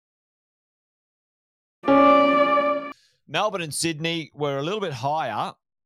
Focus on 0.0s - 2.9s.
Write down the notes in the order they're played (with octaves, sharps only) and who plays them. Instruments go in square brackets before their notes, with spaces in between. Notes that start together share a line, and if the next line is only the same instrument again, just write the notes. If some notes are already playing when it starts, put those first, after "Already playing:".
[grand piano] C#4 [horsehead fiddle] D5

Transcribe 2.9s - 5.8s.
Melbourne and Sydney were a little bit higher